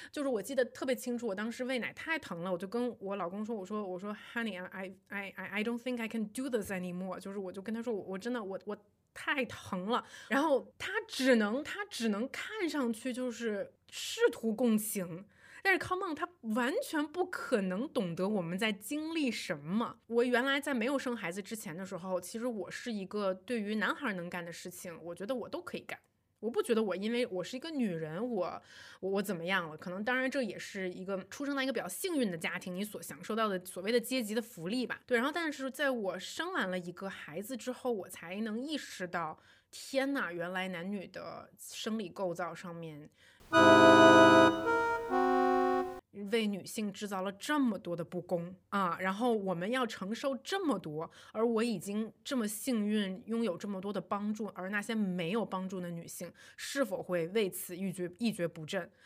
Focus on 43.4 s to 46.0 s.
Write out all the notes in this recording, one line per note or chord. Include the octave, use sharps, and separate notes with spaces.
G#2 C3 E4 D#6 F#6
A#4
C4 F#4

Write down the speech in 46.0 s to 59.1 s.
为女性制造了这么多的不公啊，然后我们要承受这么多，而我已经这么幸运拥有这么多的帮助，而那些没有帮助的女性是否会为此一蹶一蹶不振，